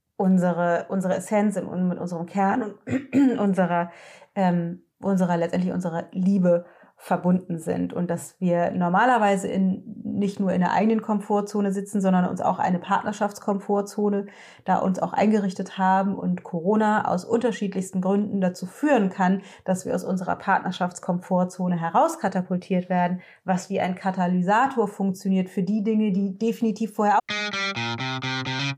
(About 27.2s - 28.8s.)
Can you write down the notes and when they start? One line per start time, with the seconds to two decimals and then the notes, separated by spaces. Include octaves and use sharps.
27.30 G#3
27.53 G3
27.76 A#2
28.00 C3
28.23 C3
28.47 C3
28.59 C#3